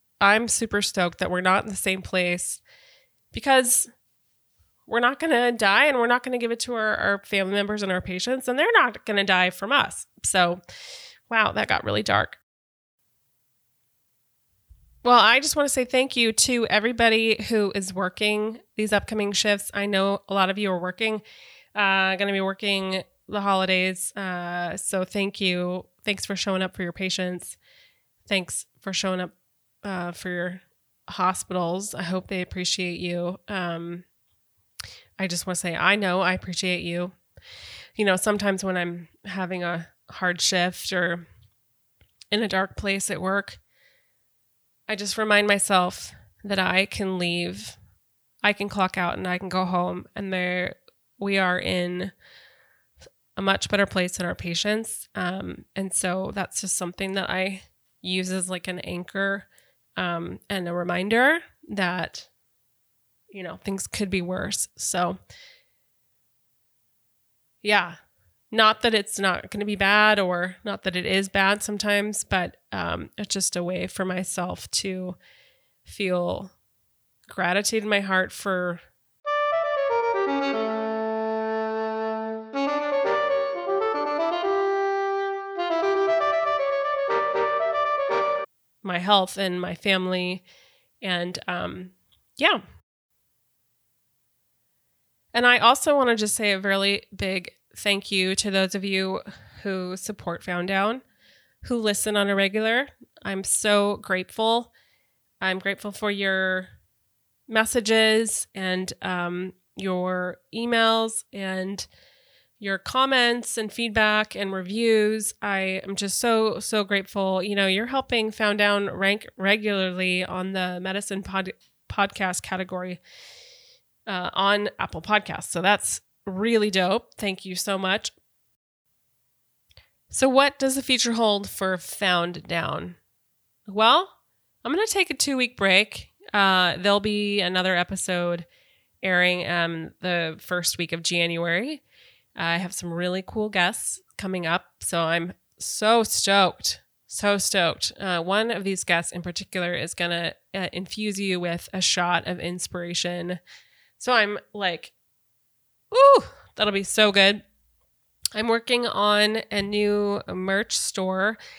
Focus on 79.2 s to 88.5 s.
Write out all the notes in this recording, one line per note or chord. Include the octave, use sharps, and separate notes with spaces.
D5
E5
D5
C#5
A#4
A#4
G4
C#4
C#4
A3
C#4
D4
D4
C#5
G4 A#4 D5
C#5
F4
G4
A4
D4
D4
E4
F4
G4
F4
E4
G4
G4
E5
D5
E5
D5
C#5
C#5
D5
C#5
G4 A#4 D5
G4 A#4 D5
E5
D5
D5
C#5
G4 A#4 D5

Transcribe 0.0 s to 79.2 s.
I'm super stoked that we're not in the same place because we're not going to die and we're not going to give it to our, our family members and our patients, and they're not going to die from us. So, wow, that got really dark. Well, I just want to say thank you to everybody who is working these upcoming shifts. I know a lot of you are working, uh, going to be working the holidays. Uh, so thank you. Thanks for showing up for your patients. Thanks for showing up uh, for your hospitals. I hope they appreciate you. Um, I just want to say, I know I appreciate you. You know, sometimes when I'm having a hard shift or in a dark place at work, I just remind myself that I can leave, I can clock out and I can go home and there we are in a much better place than our patients. Um, and so that's just something that I use as like an anchor um, and a reminder that, you know, things could be worse. So, yeah, not that it's not going to be bad or not that it is bad sometimes, but um, it's just a way for myself to feel gratitude in my heart for